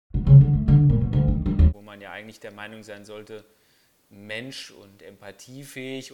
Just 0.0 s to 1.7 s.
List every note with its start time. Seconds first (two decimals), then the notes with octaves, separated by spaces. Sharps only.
0.14 B2
0.27 C#3
0.41 D3
0.55 A3
0.68 D3
0.89 A#2
1.01 B2
1.13 D2
1.28 D#3
1.46 D#3
1.59 D#2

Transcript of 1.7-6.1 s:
wo man ja eigentlich der Meinung sein sollte, Mensch und empathiefähig